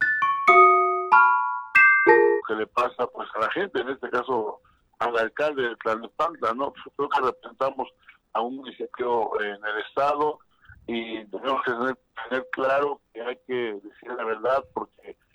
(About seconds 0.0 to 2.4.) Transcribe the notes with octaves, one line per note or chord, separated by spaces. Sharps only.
F#6 A6
C#6 D7
F#4 F5 D#6 C#7
A5 B5 C#6 F6
D6 G6 B6 C7 E7
F4 G#4 A#4 A5 A#6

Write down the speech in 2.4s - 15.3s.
que le pasa pues a la gente, en este caso al alcalde de Tlalnepantla, ¿no? Pues, creo que representamos a un municipio en el estado y tenemos que tener, claro que hay que decir la verdad porque